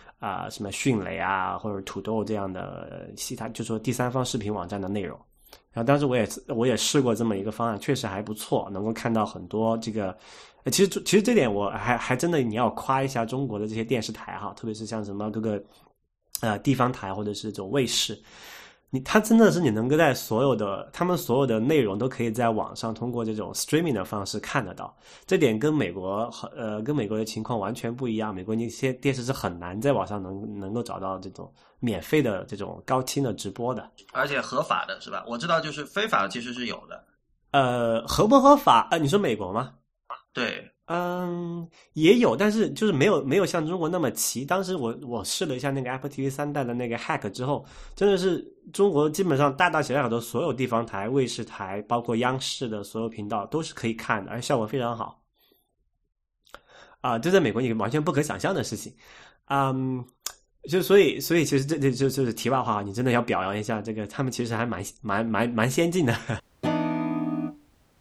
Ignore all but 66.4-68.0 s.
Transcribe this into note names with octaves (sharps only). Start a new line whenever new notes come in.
E3 B3 D4 D#4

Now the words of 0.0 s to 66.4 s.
啊什么迅雷啊或者土豆这样的其他，就说第三方视频网站的内容。然后当时我也我也试过这么一个方案，确实还不错，能够看到很多这个。其实其实这点我还还真的你要夸一下中国的这些电视台哈，特别是像什么各个。呃，地方台或者是这种卫视，你它真的是你能够在所有的他们所有的内容都可以在网上通过这种 streaming 的方式看得到，这点跟美国呃跟美国的情况完全不一样。美国那些电视是很难在网上能能够找到这种免费的这种高清的直播的，而且合法的是吧？我知道，就是非法其实是有的。呃，合不合法？呃，你说美国吗？对。嗯，也有，但是就是没有没有像中国那么齐。当时我我试了一下那个 Apple TV 三代的那个 Hack 之后，真的是中国基本上大大小小的所有地方台、卫视台，包括央视的所有频道都是可以看的，而且效果非常好。啊，这在美国你完全不可想象的事情。嗯，就所以所以其实这这就就是题外话，你真的要表扬一下这个，他们其实还蛮蛮蛮蛮先进的